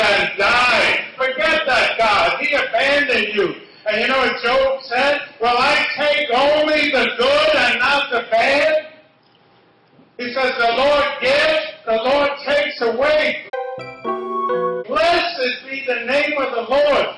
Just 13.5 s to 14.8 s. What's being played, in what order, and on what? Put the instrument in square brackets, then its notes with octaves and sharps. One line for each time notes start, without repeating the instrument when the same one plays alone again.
[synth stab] B4 C5 G5
C2 E5 D7
[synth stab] A#3 E4 G4 [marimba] F#4 [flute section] C#6
[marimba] F3 F#4 [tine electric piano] B4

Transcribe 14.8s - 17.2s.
Blessed be the name of the Lord.